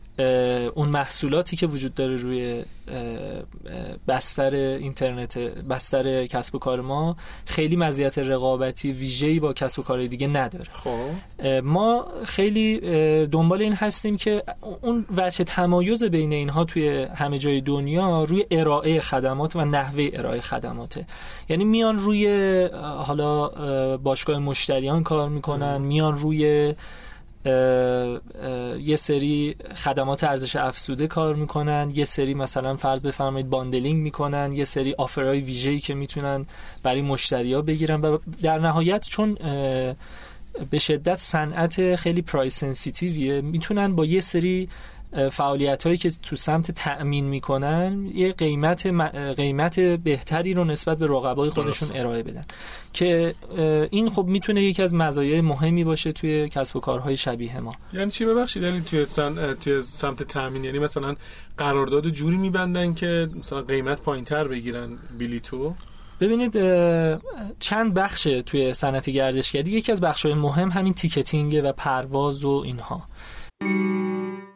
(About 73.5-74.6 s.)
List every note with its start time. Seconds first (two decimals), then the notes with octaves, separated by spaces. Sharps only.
73.61 A#2 F3 G3 D#4 F#4 C#7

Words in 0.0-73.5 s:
اون محصولاتی که وجود داره روی بستر اینترنت بستر کسب و کار ما خیلی مزیت رقابتی ویژه‌ای با کسب و کار دیگه نداره. خب. ما خیلی دنبال این هستیم که اون وجه تمایز بین اینها توی همه جای دنیا روی ارائه خدمات و نحوه ارائه خدماته. یعنی میان روی حالا باشگاه مشتریان کار می‌کنن میان روی یه سری خدمات ارزش افزوده کار می‌کنن یه سری مثلا فرض بفرمایید باندلینگ می‌کنن یه سری آفرهای ویژه‌ای که می‌تونن برای مشتریا بگیرن و در نهایت چون به شدت صنعت خیلی پرایس سنسیتیویه می‌تونن با یه سری فعالیت هایی که تو سمت تأمین می‌کنن یه قیمت قیمت بهتری رو نسبت به رقبای خودشون ارائه بدن. که این خب می‌تونه یکی از مزایای مهمی باشه توی کسب و کارهای شبیه ما. یعنی چی ببخشید؟ یعنی توی سن... توی سمت تامین یعنی مثلا قرارداد جوری میبندن که مثلا قیمت پایینتر بگیرن بلیتو؟ ببینید چند بخش توی صنعت گردشگری یکی از بخش‌های مهم همین ticketing و پرواز و اینها.